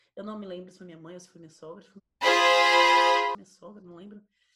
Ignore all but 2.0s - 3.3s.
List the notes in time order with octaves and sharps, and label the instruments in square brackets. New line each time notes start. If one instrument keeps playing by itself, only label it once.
[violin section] F4 G#4 C5 B5